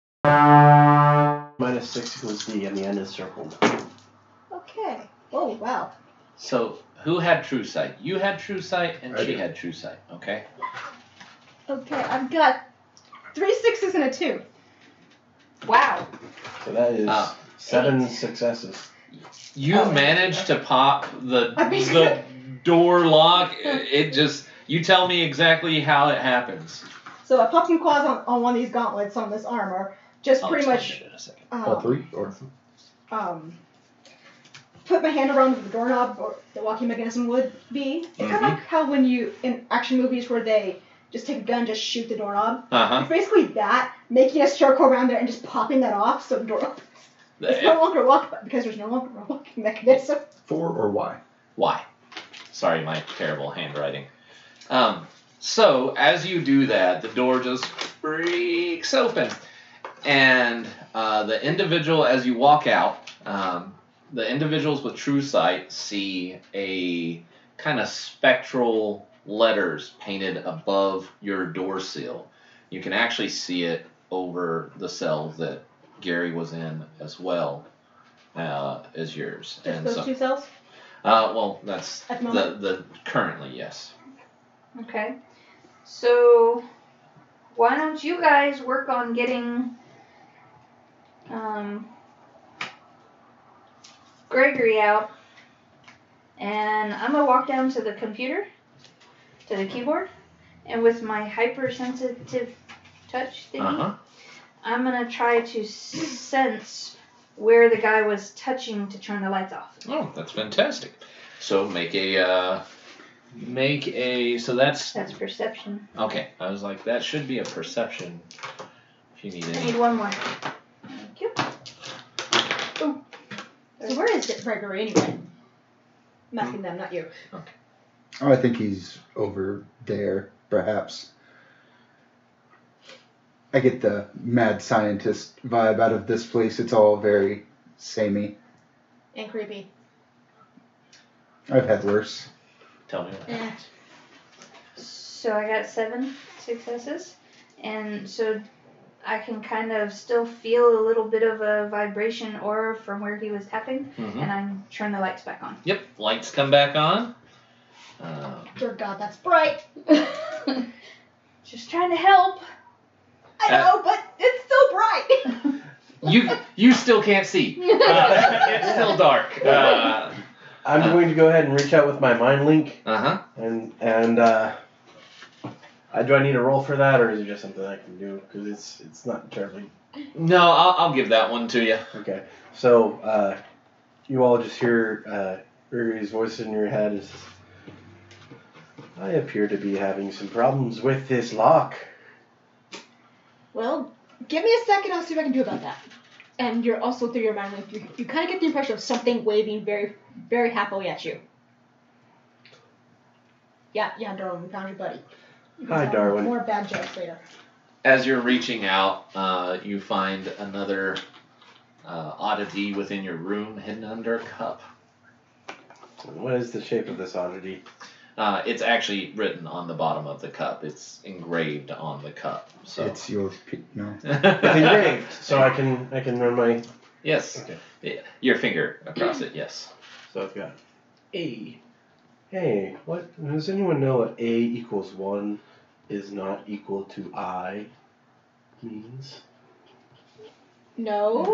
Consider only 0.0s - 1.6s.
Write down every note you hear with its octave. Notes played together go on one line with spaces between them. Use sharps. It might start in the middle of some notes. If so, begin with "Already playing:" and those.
D3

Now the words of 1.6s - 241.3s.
minus 6 equals D, and the N is circled. Okay. Oh wow. So who had true sight? You had true sight, and I she do. had true sight. Okay. Okay, I've got three sixes and a two. Wow. So that is Ah. seven successes. You Oh. managed to pop the I basically- the door lock. It it just you tell me exactly how it happens. So I popped some claws on, on one of these gauntlets on this armor. Just I'll pretty explain much it in a second. All um, three or um, put my hand around the doorknob or the walking mechanism would be. It's kind of like how when you in action movies where they just take a gun, just shoot the doorknob. Uh huh. It's basically that, making a circle around there and just popping that off so the door opens. It's no longer locked because there's no longer a locking mechanism. For or why? Why? Sorry, my terrible handwriting. Um, so as you do that, the door just breaks open, and uh, the individual, as you walk out, um, the individuals with true sight see a kind of spectral letters painted above your door sill. You can actually see it over the cell that Gary was in as well uh, as yours. Just and those so, two cells. uh, well, that's At the the, the currently yes. Okay. So why don't you guys work on getting um, Gregory out, and I'm gonna walk down to the computer, to the keyboard, and with my hypersensitive touch thingy, Uh huh. I'm gonna try to sense where the guy was touching to turn the lights off. Oh, that's fantastic. So make a uh, make a so that's That's perception. okay. I was like that should be a perception. If you need I any. need one more. Thank you. Boom. So where is it, Gregory, anyway? I'm asking them, not you. Oh, I think he's over there. perhaps. I get the mad scientist vibe out of this place. It's all very samey. And creepy. I've had worse. Tell me. What Eh. So I got seven successes, and so I can kind of still feel a little bit of a vibration aura from where he was tapping, Mhm. and I'm turning the lights back on. Yep, lights come back on. Uh, Dear God, that's bright. Just trying to help. I Uh, know, but it's still bright. you you still can't see. Uh, it's still dark. Uh I'm going to go ahead and reach out with my mind link Uh huh. and and uh, uh, do I need a roll for that or is it just something I can do? Because it's it's not terribly No, I'll, I'll give that one to you. okay. So uh, you all just hear uh, Riri's voice in your head is. I appear to be having some problems with this lock. well, give me a second. I'll see what I can do about that. And you're also through your mind link. You, you kind of get the impression of something waving very, very happily at you. Yeah, yeah, Darwin, we found your buddy. You can Hi, tell Darwin. More bad jokes later. As you're reaching out, uh, you find another uh, oddity within your room hidden under a cup. What is the shape of this oddity? Uh, it's actually written on the bottom of the cup. It's engraved on the cup. So It's your pe- no. It's engraved, so I can I can run my. yes, Okay. Yeah, your finger across it. Yes. So I've got A. Hey, what does anyone know what A equals one is not equal to I means? No,